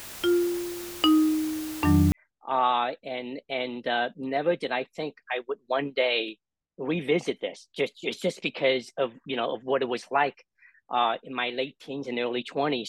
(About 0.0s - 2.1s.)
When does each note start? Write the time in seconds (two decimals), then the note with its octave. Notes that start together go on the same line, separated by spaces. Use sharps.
0.24 F4
1.04 D#4
1.83 F2 D#3 F#3 D4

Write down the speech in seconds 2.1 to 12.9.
Uh and and uh never did I think I would one day revisit this just just just because of, you know, of what it was like uh in my late teens and early 20s.